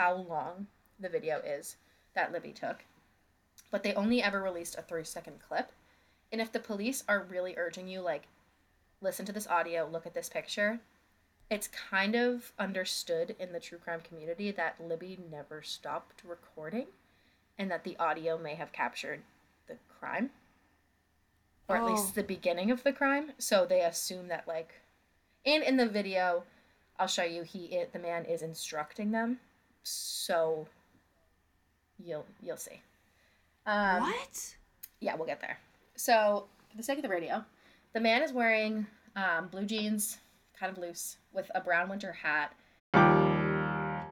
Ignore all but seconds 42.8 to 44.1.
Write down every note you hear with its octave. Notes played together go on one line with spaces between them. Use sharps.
D#2 F3 G3 G5 D6